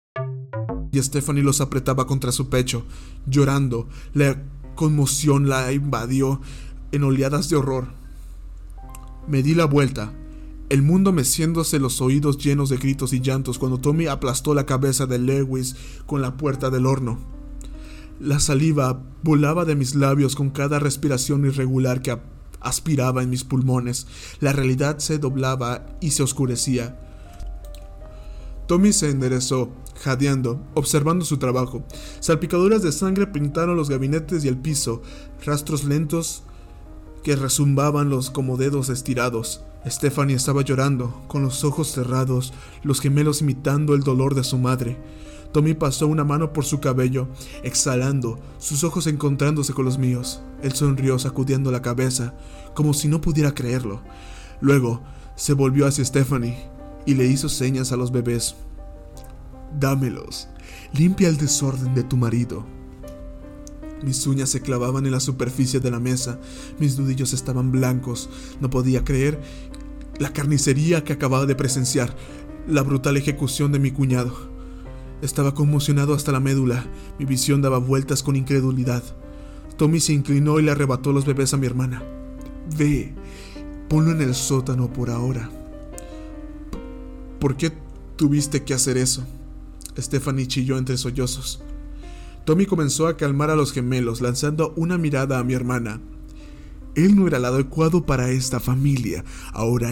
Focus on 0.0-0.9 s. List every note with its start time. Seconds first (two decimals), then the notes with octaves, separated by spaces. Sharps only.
0.16 C3
0.53 A2
0.69 G#1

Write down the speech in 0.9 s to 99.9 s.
y Stephanie los apretaba contra su pecho, llorando. La conmoción la invadió en oleadas de horror. Me di la vuelta, el mundo meciéndose los oídos llenos de gritos y llantos cuando Tommy aplastó la cabeza de Lewis con la puerta del horno. La saliva volaba de mis labios con cada respiración irregular que aspiraba en mis pulmones. La realidad se doblaba y se oscurecía. Tommy se enderezó, jadeando, observando su trabajo. Salpicaduras de sangre pintaron los gabinetes y el piso, rastros lentos que resumbaban los como dedos estirados. Stephanie estaba llorando, con los ojos cerrados, los gemelos imitando el dolor de su madre. Tommy pasó una mano por su cabello, exhalando, sus ojos encontrándose con los míos. Él sonrió sacudiendo la cabeza, como si no pudiera creerlo. Luego se volvió hacia Stephanie y le hizo señas a los bebés. Dámelos, limpia el desorden de tu marido. Mis uñas se clavaban en la superficie de la mesa, mis nudillos estaban blancos, no podía creer la carnicería que acababa de presenciar, la brutal ejecución de mi cuñado. Estaba conmocionado hasta la médula, mi visión daba vueltas con incredulidad. Tommy se inclinó y le arrebató los bebés a mi hermana. Ve, ponlo en el sótano por ahora. ¿Por qué tuviste que hacer eso? Stephanie chilló entre sollozos. Tommy comenzó a calmar a los gemelos, lanzando una mirada a mi hermana. Él no era el adecuado para esta familia, ahora